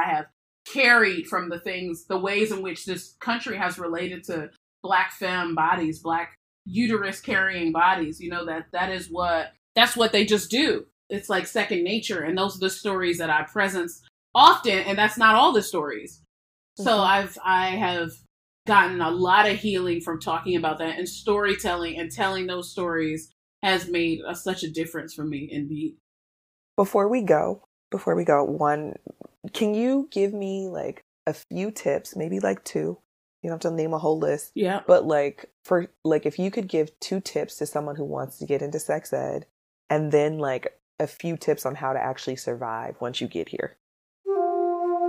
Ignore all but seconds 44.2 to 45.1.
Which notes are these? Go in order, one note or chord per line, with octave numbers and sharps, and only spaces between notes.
G4
F4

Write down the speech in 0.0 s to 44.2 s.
have carried from the things, the ways in which this country has related to black femme bodies, black uterus carrying bodies. You know that that is what that's what they just do. It's like second nature, and those are the stories that I presence often, and that's not all the stories. So Mhm. I've I have gotten a lot of healing from talking about that, and storytelling and telling those stories has made a, such a difference for me. Indeed. Before we go, before we go, one, can you give me like a few tips, maybe like two? You don't have to name a whole list, Yeah. but like for like if you could give two tips to someone who wants to get into sex ed, and then like a few tips on how to actually survive once you get here.